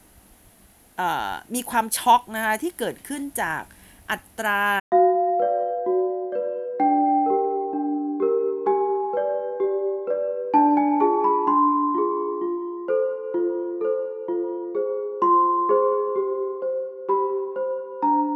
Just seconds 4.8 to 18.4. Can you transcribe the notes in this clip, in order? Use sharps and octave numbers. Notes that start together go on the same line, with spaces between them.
F#4 F5
B4 D5
F#4
B4 D5
D4 G5
G4 A#4
D4
G4 A#4
G4 G#5
B4 D5
G4
B4 D5
D4 A5
G#5
F4 G#4 A5
B5
D4 C6
F4 G#4
F4
A4 C5
F4
A4 C5
F4
G#4 C5
F4 C6
G#4 C5
G4
C5
G4 B5
C5
D4 A#5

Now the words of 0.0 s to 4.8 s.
มีความช็อกนะคะที่เกิดขึ้นจากอัตรา